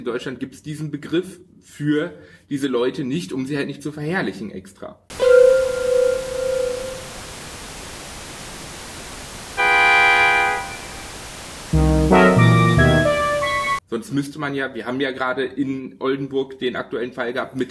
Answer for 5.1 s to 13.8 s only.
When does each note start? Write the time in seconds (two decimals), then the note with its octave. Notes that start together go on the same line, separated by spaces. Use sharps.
5.20 B4 C5 F6
9.58 F4 G#4 B4 G5
11.73 C2 D#3
12.10 F#3 C4 A4 A#4 D#5 E5
12.36 A#2 E3 D6 A#6
12.76 D#2 B2 D#3 E5 G#6
13.05 D5
13.41 C#6 B6